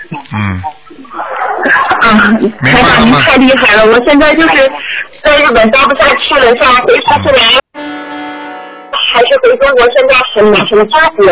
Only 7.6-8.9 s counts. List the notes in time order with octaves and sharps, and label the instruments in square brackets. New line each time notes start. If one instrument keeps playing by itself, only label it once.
[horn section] D#3 F#3 B3 E4 A4 [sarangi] D4
[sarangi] D4